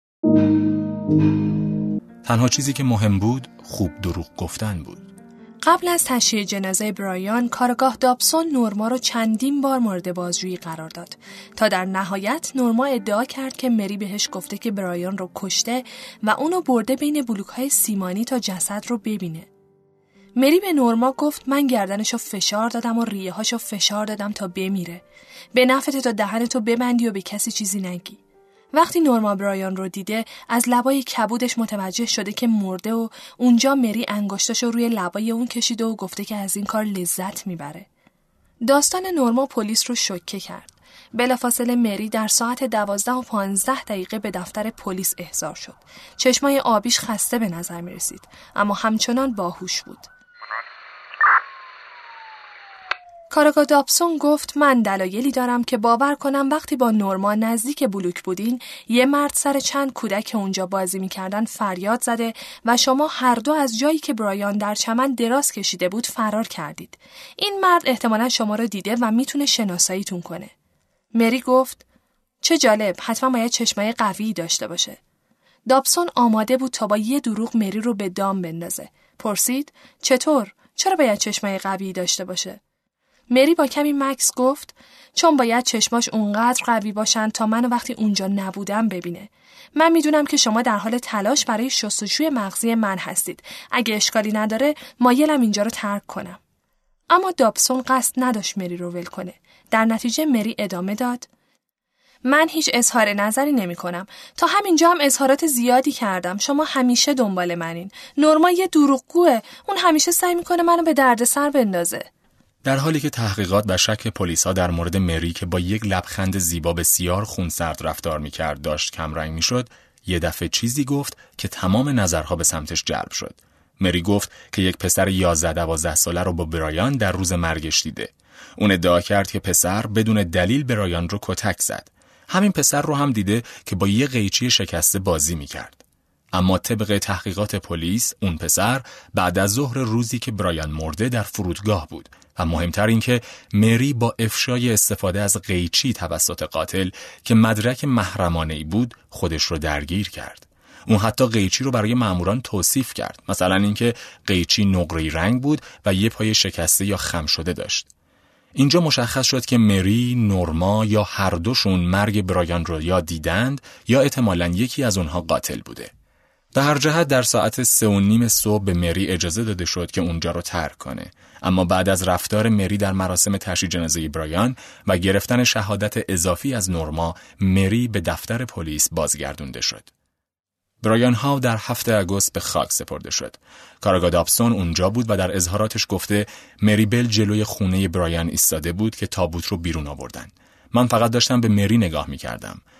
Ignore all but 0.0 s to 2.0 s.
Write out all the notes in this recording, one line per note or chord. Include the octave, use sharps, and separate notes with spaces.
G#2 D#3 A#3 D#4
G#1 G#2 D#3 G#3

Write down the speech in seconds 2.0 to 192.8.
تنها چیزی که مهم بود خوب دروغ گفتن بود. قبل از تشییع جنازه برایان کارگاه دابسون نورما رو چندین بار مورد بازجویی قرار داد تا در نهایت نورما ادعا کرد که مری بهش گفته که برایان رو کشته و اونو برده بین بلوک های سیمانی تا جسد رو ببینه مری به نورما گفت من گردنشو فشار دادم و ریه هاشو فشار دادم تا بمیره. به نفت تا دهنتو ببندی و به کسی چیزی نگی. وقتی نورما برایان رو دیده از لبای کبودش متوجه شده که مرده و اونجا مری انگشتاشو روی لبای اون کشیده و گفته که از این کار لذت می‌بره. داستان نورما پلیس رو شوکه کرد. بلافاصله مری در ساعت دوازده و پانزده دقیقه به دفتر پلیس احضار شد. چشمای آبیش خسته به نظر می رسید. اما همچنان باهوش بود. کارگاه دابسون گفت من دلایلی دارم که باور کنم وقتی با نورما نزدیک بلوک بودین یه مرد سر چند کودک اونجا بازی می‌کردن فریاد زده و شما هر دو از جایی که برایان در چمن دراز کشیده بود فرار کردید. این مرد احتمالا شما رو دیده و می‌تونه شناساییتون کنه. مری گفت چه جالب حتما باید چشمای قوی داشته باشه. دابسون آماده بود تا با یه دروغ مری رو به دام بندازه. پرسید چطور؟ چرا باید چشمای قوی داشته باشه؟ مری با کمی مکس گفت چون باید چشماش اونقدر قوی باشن تا منو وقتی اونجا نبودم ببینه. من می‌دونم که شما در حال تلاش برای شستشوی مغزی من هستید. اگه اشکالی نداره مایلم اینجا رو ترک کنم. اما دابسون قصد نداشت مری رو ول کنه. در نتیجه مری ادامه داد من هیچ اظهار نظری نمی کنم. تا همینجا هم اظهارات زیادی کردم. شما همیشه دنبال منین. نورما یه دروغگوه. اون همیشه سعی می‌کنه منو به دردسر بندازه. در حالی که تحقیقات و شک پلیسا در مورد مری که با یک لبخند زیبا بسیار خونسرد رفتار می‌کرد داشت کمرنگ می‌شد یه دفعه چیزی گفت که تمام نظرها به سمتش جلب شد. مری گفت که یک پسر 11 12 ساله رو با برایان در روز مرگش دیده. اون ادعا کرد که پسر بدون دلیل برایان رو کتک زد. همین پسر رو هم دیده که با یه قیچی شکسته بازی می‌کرد. اما طبق تحقیقات پلیس اون پسر بعد از ظهر روزی که برایان مرده در فرودگاه بود. و مهمتر اینکه مری با افشای استفاده از قیچی توسط قاتل که مدرک محرمانه ای بود خودش رو درگیر کرد. اون حتی قیچی رو برای ماموران توصیف کرد. مثلا اینکه قیچی نقره رنگ بود و یه پای شکسته یا خم شده داشت. اینجا مشخص شد که مری، نورما یا هر دوشون مرگ برایان رو یا دیدند یا احتمالا یکی از اونها قاتل بوده. در هر جهت در ساعت سه و نیم صبح به مری اجازه داده شد که اونجا رو ترک کنه اما بعد از رفتار مری در مراسم تشییع جنازه برایان و گرفتن شهادت اضافی از نورما مری به دفتر پلیس بازگردونده شد برایان هاو در هفته اگست به خاک سپرده شد. کاراگا دابسون اونجا بود و در اظهاراتش گفته مری بل جلوی خونه برایان ایستاده بود که تابوت رو بیرون آوردن. من فقط داشتم به مری نگاه می کردم.